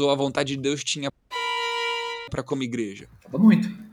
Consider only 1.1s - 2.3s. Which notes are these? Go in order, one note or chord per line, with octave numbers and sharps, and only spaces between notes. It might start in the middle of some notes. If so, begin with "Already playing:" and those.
A#4 B5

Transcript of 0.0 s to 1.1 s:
ou a vontade de Deus tinha